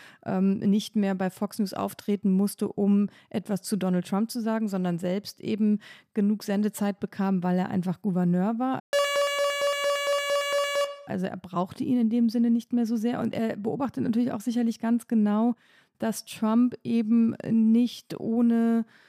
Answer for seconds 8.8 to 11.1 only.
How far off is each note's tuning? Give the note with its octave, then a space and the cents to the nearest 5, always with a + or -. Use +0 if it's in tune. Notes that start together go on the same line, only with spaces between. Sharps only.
C#5 +45